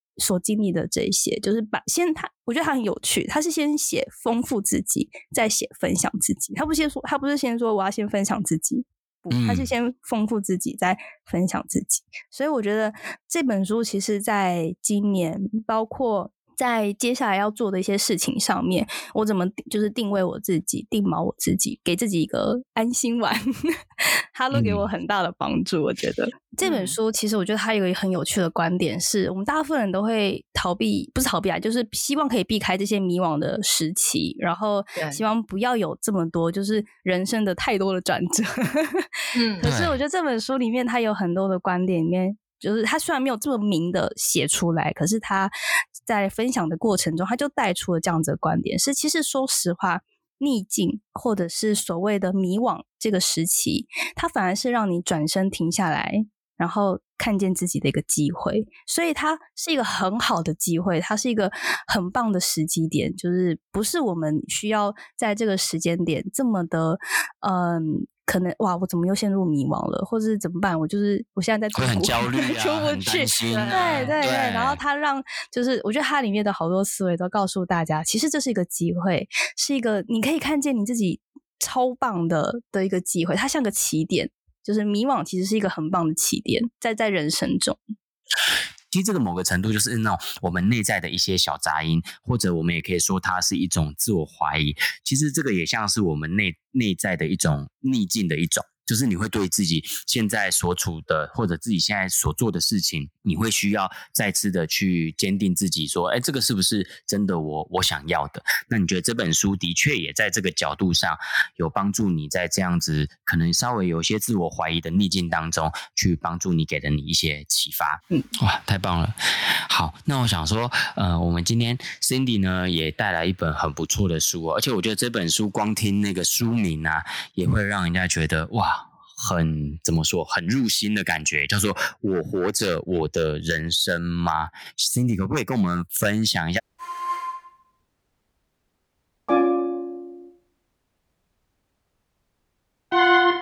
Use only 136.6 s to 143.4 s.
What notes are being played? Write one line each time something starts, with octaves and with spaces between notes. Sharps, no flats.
C6
C#4 F4 D5 G#5 D6
F4 F#5 C6